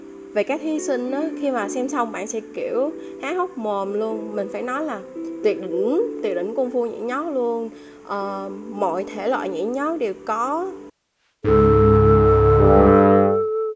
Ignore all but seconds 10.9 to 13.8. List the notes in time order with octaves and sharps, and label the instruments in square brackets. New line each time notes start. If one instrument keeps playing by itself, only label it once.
[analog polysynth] C#2 G#2 [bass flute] A4
[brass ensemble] G2